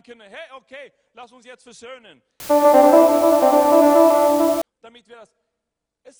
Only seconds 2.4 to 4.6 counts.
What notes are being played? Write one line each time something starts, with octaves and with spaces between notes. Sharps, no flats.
D4
D4
C4
D4
E4
D4
E4
D4
C4
D4
E4
D4
E4
D4
E4